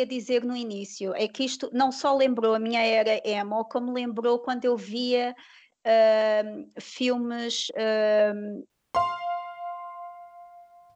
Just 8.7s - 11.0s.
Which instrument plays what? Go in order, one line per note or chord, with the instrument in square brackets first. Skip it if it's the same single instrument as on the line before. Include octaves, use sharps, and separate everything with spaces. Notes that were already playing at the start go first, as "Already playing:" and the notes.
[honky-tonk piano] F5 C6